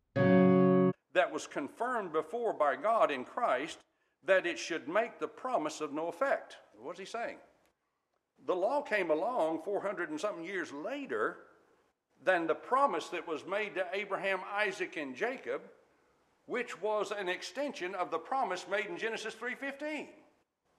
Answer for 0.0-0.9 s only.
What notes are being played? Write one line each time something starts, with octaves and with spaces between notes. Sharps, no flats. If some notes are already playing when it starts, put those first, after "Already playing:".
C#3 F#3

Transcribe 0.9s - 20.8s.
that was confirmed before by God in Christ, that it should make the promise of no effect. What's he saying? The law came along 400 and something years later than the promise that was made to Abraham, Isaac, and Jacob, which was an extension of the promise made in Genesis 3:15